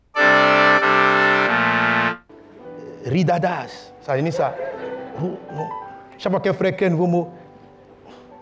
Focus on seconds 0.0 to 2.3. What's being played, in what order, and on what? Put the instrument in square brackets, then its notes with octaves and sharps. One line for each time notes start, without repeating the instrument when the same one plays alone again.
[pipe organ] C3 G3 D4 A4 D5
C3 G3 D4 A4
A#2 F3 A3